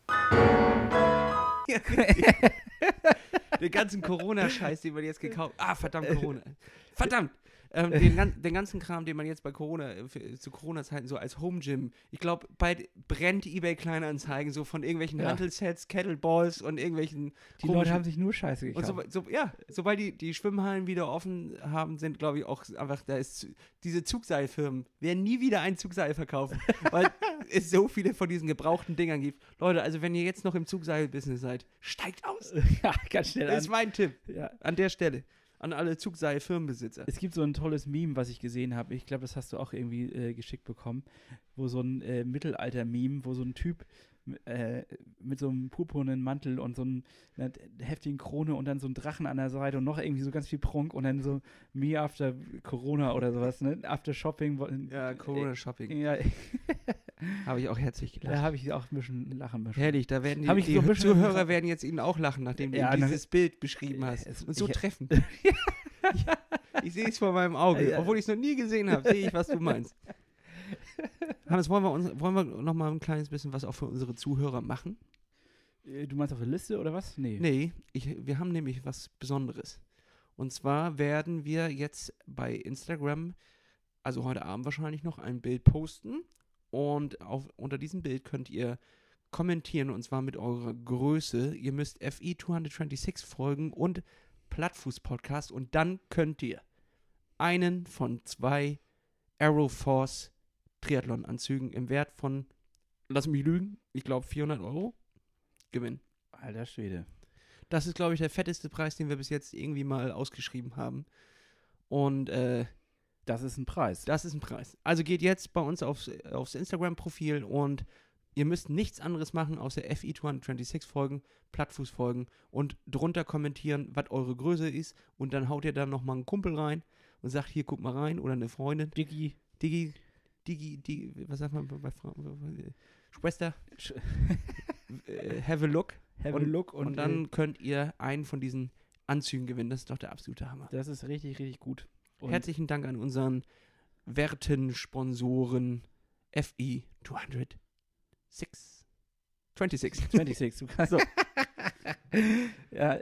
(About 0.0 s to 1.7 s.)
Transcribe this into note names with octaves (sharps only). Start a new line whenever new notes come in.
D#6 F#6 A6
D1 G#1 D2 A#3 C#4 F#4
D2 B4 E5 B5 G#6
B5 D#6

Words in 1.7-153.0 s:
Ja. Den ganzen Corona-Scheiß, den man jetzt gekauft Ah, verdammt, Corona. Verdammt. Ähm, den, den ganzen Kram, den man jetzt bei Corona, für, zu Corona-Zeiten so als Home Gym, ich glaube, bald brennt eBay Kleinanzeigen so von irgendwelchen Ja. Hantel-Sets, Kettleballs und irgendwelchen Die Leute haben sich nur Scheiße und gekauft. so, so, ja, sobald die, die Schwimmhallen wieder offen haben, sind, glaube ich, auch einfach, da ist diese Zugseilfirmen werden nie wieder ein Zugseil verkaufen, weil es so viele von diesen gebrauchten Dingern gibt. Leute, also wenn ihr jetzt noch im Zugseil-Business seid, steigt aus. ja, ganz schnell Das ist mein Tipp Ja. an der Stelle. An alle Zugseil-Firmenbesitzer. Es gibt so ein tolles Meme, was ich gesehen habe. Ich glaube, das hast du auch irgendwie äh, geschickt bekommen. Wo so ein äh, Mittelalter-Meme, wo so ein Typ äh, mit so einem purpurnen Mantel und so einem, einer heftigen Krone und dann so ein Drachen an der Seite und noch irgendwie so ganz viel Prunk und dann so me after Corona oder sowas, ne? After Shopping. Ja, Corona-Shopping. Ja, Habe ich auch herzlich da gelacht. habe ich auch ein bisschen lachen müssen. Herrlich, da werden die, die so Zuhörer werden jetzt Ihnen auch lachen, nachdem du Ja, na- dieses Bild beschrieben hast. Es- Und so ich- treffen. ich sehe es vor meinem Auge. Ja. Obwohl ich es noch nie gesehen habe, sehe ich, was du meinst. Hannes, wollen wir, uns, wollen wir noch mal ein kleines bisschen was auch für unsere Zuhörer machen? Äh, Du meinst auf der Liste oder was? Nee. Nee, ich, wir haben nämlich was Besonderes. Und zwar werden wir jetzt bei Instagram, also heute Abend wahrscheinlich noch, ein Bild posten. Und auf, unter diesem Bild könnt ihr kommentieren und zwar mit eurer Größe. Ihr müsst FI 226 folgen und Plattfuß Podcast und dann könnt ihr einen von zwei Aeroforce Triathlon Anzügen im Wert von, lass mich lügen, ich glaube 400 Euro gewinnen. Alter Schwede. Das ist, glaube ich, der fetteste Preis, den wir bis jetzt irgendwie mal ausgeschrieben haben. Und äh, Das ist ein Preis. das ist ein Preis. Also geht jetzt bei uns aufs, aufs Instagram-Profil und ihr müsst nichts anderes machen, außer FI226 folgen, Plattfuß folgen und drunter kommentieren, was eure Größe ist. Und dann haut ihr da nochmal einen Kumpel rein und sagt, hier, guck mal rein. Oder eine Freundin. Diggi. Digi, Digi, Digi, was sagt man bei Frauen? Schwester, äh, have a look. Have a Und- look Und, und, dann könnt ihr einen von diesen Anzügen gewinnen. Das ist doch der absolute Hammer. äh, das ist richtig, richtig gut. Und Herzlichen Dank an unseren werten Sponsoren FI 206. 26. 26. du kannst- So. ja,